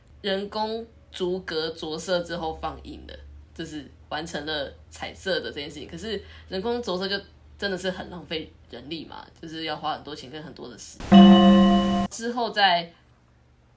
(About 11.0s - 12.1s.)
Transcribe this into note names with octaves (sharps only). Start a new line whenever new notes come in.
G3 F5 F#7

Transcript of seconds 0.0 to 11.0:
人工逐格着色之后放映的，就是完成了彩色的这件事情。可是人工着色就真的是很浪费人力嘛，就是要花很多钱跟很多的时。